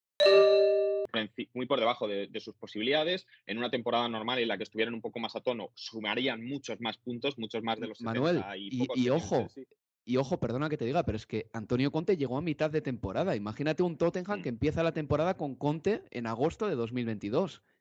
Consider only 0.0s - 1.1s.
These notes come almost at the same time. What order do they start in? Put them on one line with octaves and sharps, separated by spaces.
D5 D#5 G4